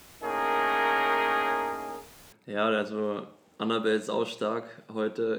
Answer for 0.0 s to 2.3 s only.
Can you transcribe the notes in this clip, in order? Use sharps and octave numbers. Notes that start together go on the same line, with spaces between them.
A2 A#3 C#4 D#4 G#4 A#4